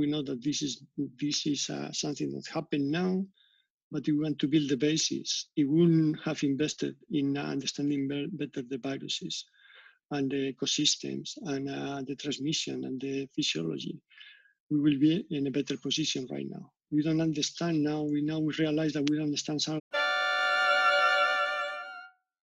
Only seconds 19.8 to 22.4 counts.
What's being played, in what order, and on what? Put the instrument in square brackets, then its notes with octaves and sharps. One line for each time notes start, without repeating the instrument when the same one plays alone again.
[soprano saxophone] D5 [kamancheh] F#5 F6